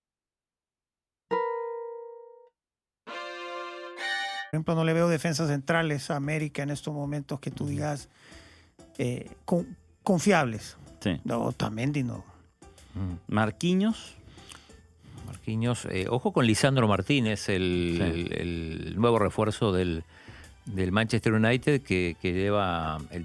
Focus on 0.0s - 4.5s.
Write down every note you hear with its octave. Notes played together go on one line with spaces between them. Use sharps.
A#4 B4
F4 C5 D5
D5 G5 F#6 A6 A#6 C#7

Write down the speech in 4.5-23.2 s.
ejemplo, no le veo defensas centrales a América en estos momentos que tú digas eh, con- confiables. Sí. No, Otamendi no. Marquinhos. Marquinhos, eh, ojo con Lisandro Martínez, el, Sí. el- el nuevo refuerzo del, del Manchester United que, que lleva, el